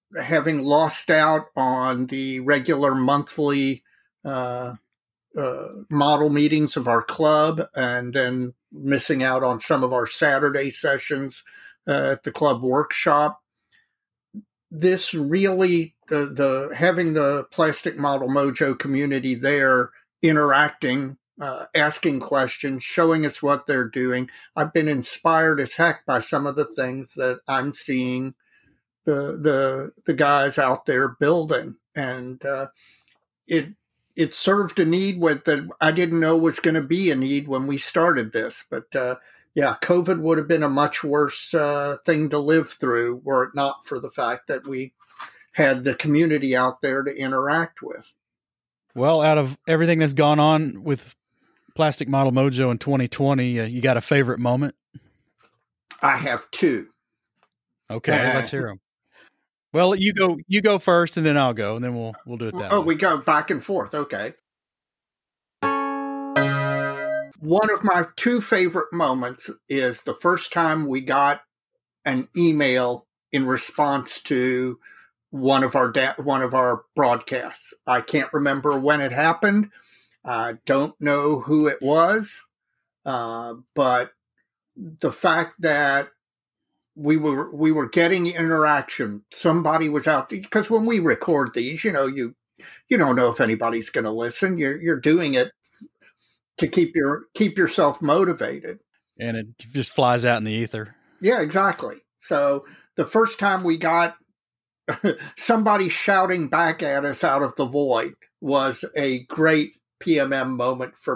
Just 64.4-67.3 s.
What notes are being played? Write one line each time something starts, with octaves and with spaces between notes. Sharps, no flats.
C#4 A4 C#5
C#3 D#5 G6 B6